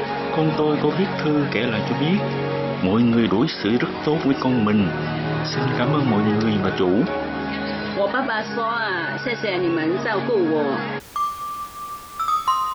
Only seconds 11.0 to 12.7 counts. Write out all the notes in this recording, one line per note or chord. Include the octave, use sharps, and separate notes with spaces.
D6
E6
D#6
C6